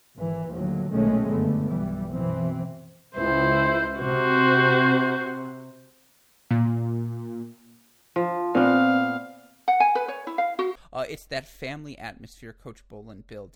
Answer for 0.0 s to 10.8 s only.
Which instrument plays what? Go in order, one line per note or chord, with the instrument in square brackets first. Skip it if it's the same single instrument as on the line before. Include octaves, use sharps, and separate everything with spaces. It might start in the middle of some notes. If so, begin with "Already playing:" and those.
[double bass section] G#1 E3
D#2 A2 D3 F3 F#3
B1 A#2 D#3 G#3 A3 C#4
F#1 G2 D3 A3 B3
B1 E3 G3
F#2 B2 E3 C4
[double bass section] C#2 [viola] E4 C5
[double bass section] C3 [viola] F#4 C5
[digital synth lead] A#2
[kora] F3
[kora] A#2 B3 [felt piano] C4 [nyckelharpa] F5
[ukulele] F#5
G#5
B4
C#5
E4
F5
F#4